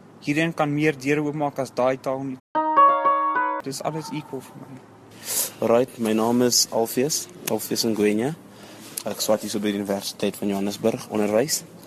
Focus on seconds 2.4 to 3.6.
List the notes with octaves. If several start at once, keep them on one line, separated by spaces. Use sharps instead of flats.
D#4
C#5
F5
C#5
B4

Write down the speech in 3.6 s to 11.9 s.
Dis alles equal vir my. Right, my naam is Alfees, Alfees Ngwenya. Ek swat hier so by die Universiteit van Johannesburg onderwys.